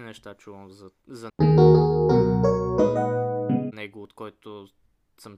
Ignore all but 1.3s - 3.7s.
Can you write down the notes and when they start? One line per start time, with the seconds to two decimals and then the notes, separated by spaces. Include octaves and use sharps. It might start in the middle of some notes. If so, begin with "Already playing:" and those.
1.39 D#2 D#3 A#3 G#4
1.58 F#4 A#4
1.75 G#4
2.09 C#2 B2 F#3 F#4 A#4
2.43 A#4 C#5
2.78 A#2 G#3 D#4 B4 D#5
2.96 D#5 F#5
3.49 C#3 G#3 B3